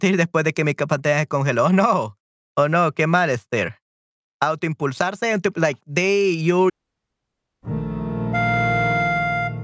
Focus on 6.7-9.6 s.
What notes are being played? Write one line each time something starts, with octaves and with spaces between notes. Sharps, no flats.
A#1 D#3 A3
F5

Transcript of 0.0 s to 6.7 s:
TIR después de que mi pantalla se congeló. Oh, no. Oh, no. Qué mal, Esther. Autoimpulsarse, like, they, you,